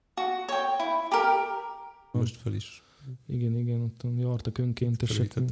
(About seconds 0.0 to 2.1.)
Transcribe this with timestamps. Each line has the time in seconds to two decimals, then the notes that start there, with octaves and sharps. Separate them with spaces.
0.17 F#4
0.48 C#5 G5
0.80 E4
1.12 G4 A#4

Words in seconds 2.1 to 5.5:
most fel is Igen, igen, ott jártak önkéntesek.